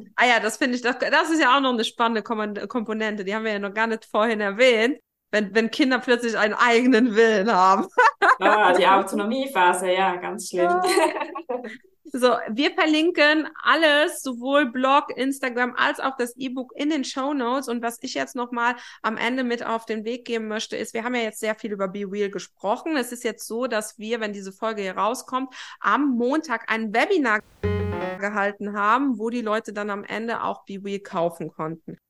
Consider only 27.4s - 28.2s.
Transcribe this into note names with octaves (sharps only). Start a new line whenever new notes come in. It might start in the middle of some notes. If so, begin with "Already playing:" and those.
F#2 G#3
G#3
F3
F#3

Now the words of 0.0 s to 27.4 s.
ah ja, das finde ich, das, das ist ja auch noch eine spannende Komponente. Die haben wir ja noch gar nicht vorhin erwähnt. Wenn, wenn Kinder plötzlich einen eigenen Willen haben. ah, die Autonomiephase, ja, ganz schlimm. So, wir verlinken alles, sowohl Blog, Instagram als auch das E-Book in den Show Notes. Und was ich jetzt nochmal am Ende mit auf den Weg geben möchte, ist, wir haben ja jetzt sehr viel über Be Real gesprochen. Es ist jetzt so, dass wir, wenn diese Folge hier rauskommt, am Montag ein Webinar